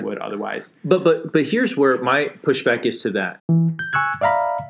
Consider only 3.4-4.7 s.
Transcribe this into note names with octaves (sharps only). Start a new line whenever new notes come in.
E3
G6
G#5 C#6 E6 F#6 G#6
D5 E5 F5 A#5 B5